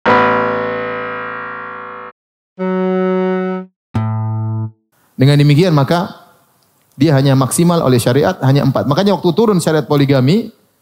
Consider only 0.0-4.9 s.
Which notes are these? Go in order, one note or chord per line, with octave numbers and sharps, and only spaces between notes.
A1 B3 B4
F#3
A2